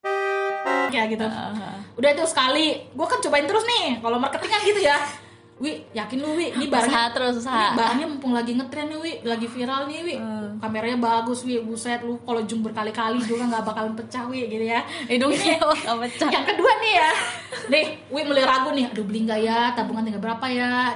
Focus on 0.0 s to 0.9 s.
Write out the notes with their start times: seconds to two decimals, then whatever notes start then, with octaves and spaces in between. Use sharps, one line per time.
0.05 G4 D#5
0.66 C#4 F#4 C5 E5 A#5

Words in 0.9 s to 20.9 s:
ya, gitu. Udah itu sekali, gue kan cobain terus nih. Kalau marketing kan gitu ya. Wi, yakin lu, Wi, ini barangnya Usaha terus ini usaha. barangnya mumpung lagi ngetren nih, Wi, lagi viral nih, Wi. Kameranya bagus, Wi, buset lu kalau zoom berkali-kali juga nggak bakalan pecah, Wi, gitu ya. Hidungnya nggak pecah. Yang kedua nih ya, nih, Wi mulai ragu nih, aduh beli nggak ya, tabungan tinggal berapa ya,